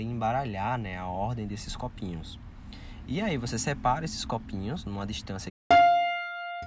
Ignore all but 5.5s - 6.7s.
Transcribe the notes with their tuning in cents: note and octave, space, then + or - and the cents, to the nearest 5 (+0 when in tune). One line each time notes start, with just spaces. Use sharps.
F5 -5